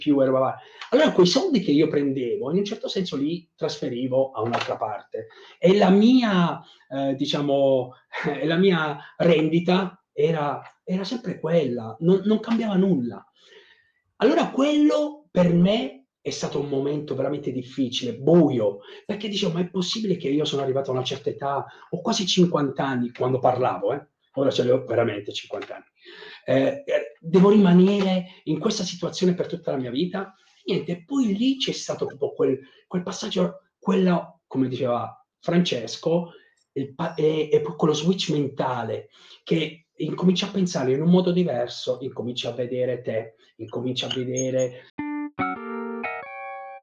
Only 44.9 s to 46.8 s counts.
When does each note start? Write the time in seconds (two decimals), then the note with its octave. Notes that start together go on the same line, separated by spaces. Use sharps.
44.99 D4
45.39 F#3 C#4 F#5 E6 F6
45.56 A#3 G4 A4 A#4
46.04 A#4 D#5 E5 F#5 G#5
46.23 C#5 G5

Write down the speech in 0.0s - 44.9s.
più. Allora quei soldi che io prendevo, in un certo senso li trasferivo a un'altra parte e la mia, eh, diciamo, la mia rendita era, era sempre quella, non, non cambiava nulla. Allora quello per me è stato un momento veramente difficile, buio, perché dicevo, ma è possibile che io sono arrivato a una certa età, ho quasi 50 anni quando parlavo, eh? Ora ce li ho veramente 50 anni, eh, eh, devo rimanere in questa situazione per tutta la mia vita? Niente, poi lì c'è stato proprio quel, quel passaggio, quello, come diceva Francesco, il, è, è quello switch mentale che incomincia a pensare in un modo diverso, incomincia a vedere te, incomincia a vedere